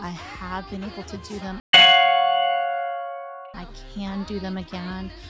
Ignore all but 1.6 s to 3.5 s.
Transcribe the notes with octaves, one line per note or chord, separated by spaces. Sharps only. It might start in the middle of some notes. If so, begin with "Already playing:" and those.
C#5 F5 F#5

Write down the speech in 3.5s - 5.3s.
I can do them again.